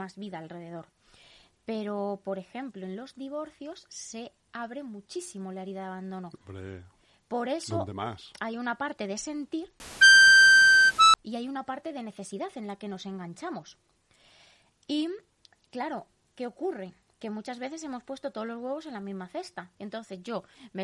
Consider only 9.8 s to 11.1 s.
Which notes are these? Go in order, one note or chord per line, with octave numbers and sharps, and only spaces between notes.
G6
E6